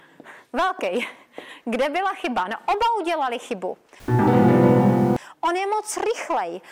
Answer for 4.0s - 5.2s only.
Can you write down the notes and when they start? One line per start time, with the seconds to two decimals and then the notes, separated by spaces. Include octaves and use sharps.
4.08 B2
4.19 G#2 C3
4.27 B3
4.33 F3 G#3
4.48 G3 B3
4.62 G3 B3
4.78 F3 G#3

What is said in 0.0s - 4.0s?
Velký. Kde byla chyba? No oba udělali chybu.